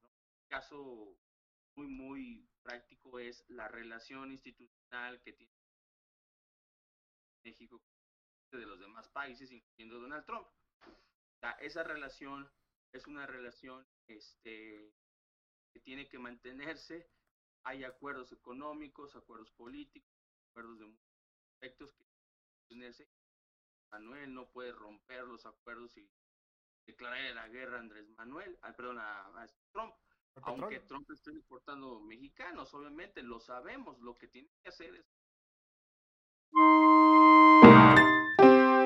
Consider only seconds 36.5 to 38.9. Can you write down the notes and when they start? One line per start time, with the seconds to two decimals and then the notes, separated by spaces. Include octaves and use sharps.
36.55 D#4 C6
37.62 C2 A2 A#3
37.97 A6
38.39 C4 G4